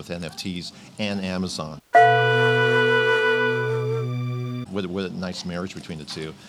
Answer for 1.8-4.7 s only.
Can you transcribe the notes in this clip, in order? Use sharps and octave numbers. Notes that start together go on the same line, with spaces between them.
B2 A4 B4 F5 D6